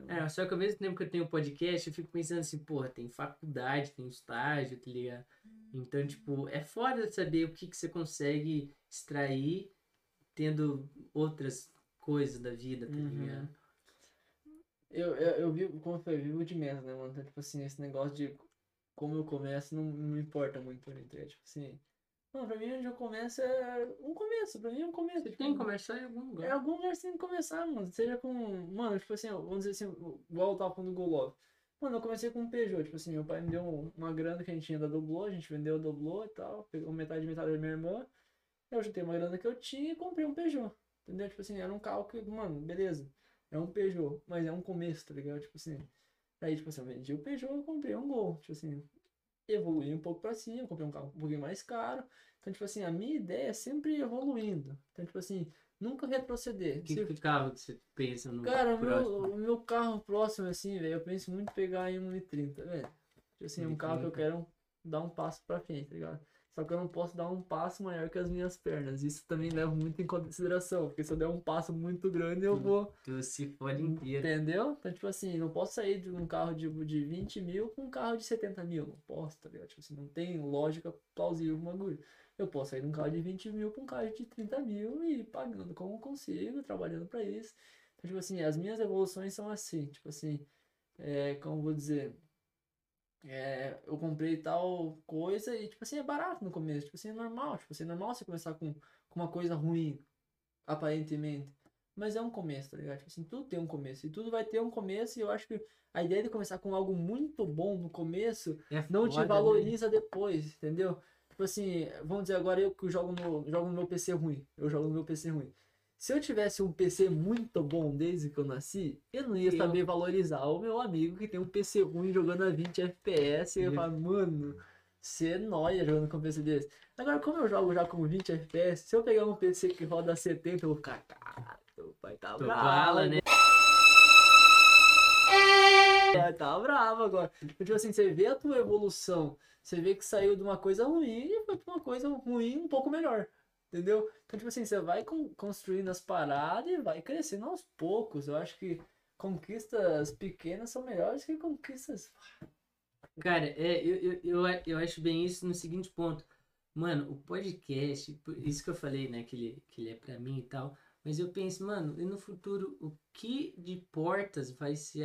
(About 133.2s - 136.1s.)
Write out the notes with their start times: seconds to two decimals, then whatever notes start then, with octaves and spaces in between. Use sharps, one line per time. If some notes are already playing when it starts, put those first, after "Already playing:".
133.31 E6
135.31 G4